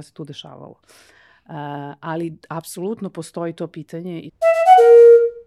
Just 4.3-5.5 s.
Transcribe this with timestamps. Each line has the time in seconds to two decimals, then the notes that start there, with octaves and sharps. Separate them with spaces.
4.42 E5
4.54 E5
4.66 F#5
4.78 A#4